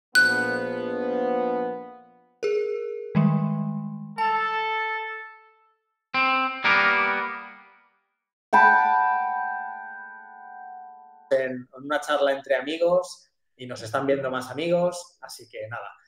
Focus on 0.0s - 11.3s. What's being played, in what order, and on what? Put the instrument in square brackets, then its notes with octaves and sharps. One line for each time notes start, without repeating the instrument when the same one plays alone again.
[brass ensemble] A#1 F3 B3 [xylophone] F#6
[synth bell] G#4 A#4
D#3 G3 G#3
[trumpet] A4 [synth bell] A5
[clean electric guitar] C4
G3 A#3 B3 A#4
[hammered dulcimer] F#5 G5 A5 B5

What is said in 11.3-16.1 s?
en una charla entre amigos y nos están viendo más amigos, así que nada,